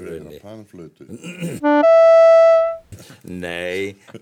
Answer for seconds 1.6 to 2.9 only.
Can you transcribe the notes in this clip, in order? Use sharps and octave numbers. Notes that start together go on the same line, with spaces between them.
D4
E5